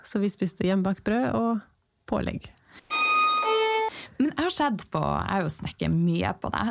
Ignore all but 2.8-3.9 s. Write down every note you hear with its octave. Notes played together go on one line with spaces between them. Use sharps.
D#6
A4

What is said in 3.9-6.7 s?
Men jeg har sett på, jeg har jo snekket mye på det.